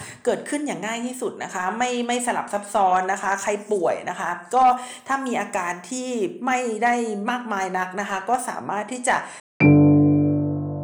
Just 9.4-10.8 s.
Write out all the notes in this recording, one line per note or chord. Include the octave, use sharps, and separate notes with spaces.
G1 G2 D3 D7